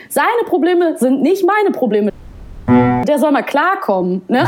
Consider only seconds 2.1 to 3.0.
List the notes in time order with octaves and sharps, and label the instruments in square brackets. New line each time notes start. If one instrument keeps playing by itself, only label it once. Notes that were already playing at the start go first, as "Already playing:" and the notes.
[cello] B2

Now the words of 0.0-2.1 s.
Seine Probleme sind nicht meine Probleme.